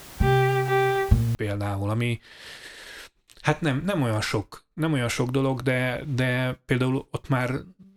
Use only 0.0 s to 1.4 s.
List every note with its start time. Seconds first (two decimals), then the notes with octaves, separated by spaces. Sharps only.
0.20 C3 G4
0.66 G4
1.11 A#2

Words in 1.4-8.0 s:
például, ami hát nem, nem olyan sok, nem olyan sok dolog, de, de például ott már